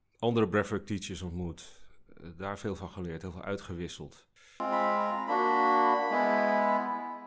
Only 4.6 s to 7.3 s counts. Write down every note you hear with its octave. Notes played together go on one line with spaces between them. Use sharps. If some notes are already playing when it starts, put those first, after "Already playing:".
Already playing: G#3 C4 F4
B5
A#5
A#3 D4 F#4 B5
G#3 B3 E4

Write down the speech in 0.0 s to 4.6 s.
andere breathwork teachers ontmoet. eh, daar veel van geleerd, heel veel uitgewisseld.